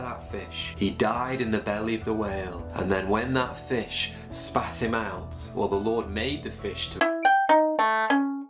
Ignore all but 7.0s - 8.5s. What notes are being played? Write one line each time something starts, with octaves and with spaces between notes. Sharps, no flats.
E4
G5
D#4
A3
C#4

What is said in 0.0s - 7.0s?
that fish. He died in the belly of the whale. And then when that fish spat him out, well, the Lord made the fish to